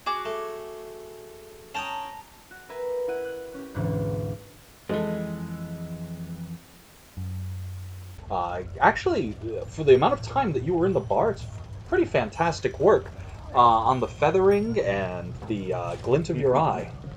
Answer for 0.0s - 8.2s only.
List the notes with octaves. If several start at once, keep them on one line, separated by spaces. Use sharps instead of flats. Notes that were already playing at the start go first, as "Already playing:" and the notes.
F#4 G#4 D6
A3
C#4 G5 A5 A#5 D#6
F#4
A#4 B4 E5 G#5
E4 F#5 D#7
F#6
C#4 G4
G#1 D2 G#2 B2 D3 E3
F2 E3 G#3 A4
F#2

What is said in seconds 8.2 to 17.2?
Uh, actually, uh, for the amount of time that you were in the bar, it's pretty fantastic work uh, on the feathering and the uh, glint of your eye.